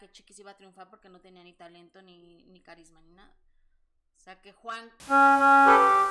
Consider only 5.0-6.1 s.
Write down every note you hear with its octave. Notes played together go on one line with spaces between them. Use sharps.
C#4
C#4
G4 A4 B4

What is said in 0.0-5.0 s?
que Chiquis iba a triunfar porque no tenía ni talento, ni, ni carisma, ni nada. O sea, que Juan,